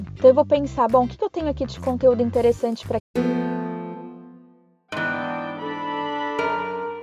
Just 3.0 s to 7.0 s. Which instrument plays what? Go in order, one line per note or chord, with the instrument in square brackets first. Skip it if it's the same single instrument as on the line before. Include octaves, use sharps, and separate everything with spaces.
[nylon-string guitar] F3 A3 B3
[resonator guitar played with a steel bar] G#2 E3 [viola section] B3 D4 G5
[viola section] D4 A4 B5
[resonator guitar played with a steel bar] F#2 A#4